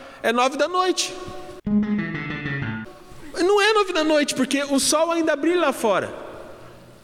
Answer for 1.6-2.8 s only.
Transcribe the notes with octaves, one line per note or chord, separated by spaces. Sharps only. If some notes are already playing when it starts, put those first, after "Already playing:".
G#3
G#3
E3
D3
D3
C#3
A2